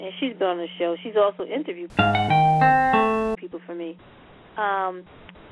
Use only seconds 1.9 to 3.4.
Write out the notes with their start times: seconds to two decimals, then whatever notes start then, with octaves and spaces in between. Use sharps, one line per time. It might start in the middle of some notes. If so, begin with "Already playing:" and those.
1.99 G#2 F5
2.15 F#5
2.30 D#3 G5
2.61 C4
2.93 A3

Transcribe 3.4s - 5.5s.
people for me. Um,